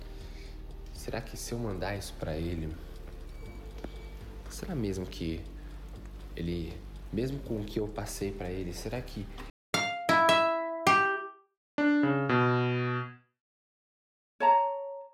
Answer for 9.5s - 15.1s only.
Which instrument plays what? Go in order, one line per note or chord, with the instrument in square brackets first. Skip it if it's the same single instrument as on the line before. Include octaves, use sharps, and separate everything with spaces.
[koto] F5
E4
E5
G4
[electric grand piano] D4
C#3
B2
[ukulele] C#5 A5 A#5